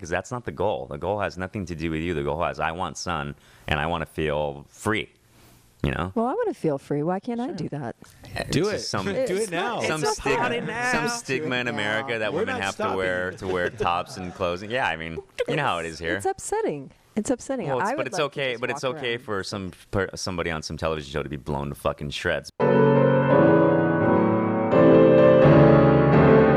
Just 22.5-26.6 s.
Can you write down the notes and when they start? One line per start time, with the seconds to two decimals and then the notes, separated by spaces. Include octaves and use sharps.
22.60 C#3 F#3 A#3 A4 B4
22.95 A#4 C5
23.22 C5
23.30 G#2 E3 G#3 B3 D4 B4 C#5
24.01 A2 F#3 B3
24.71 C3 E3 A3 C5 D5
24.94 C5 D5
25.18 C5 D5
25.42 D2 C#3 E3 A3 D4 C#5 D#5
26.12 D#2 D3 F3 A3 C4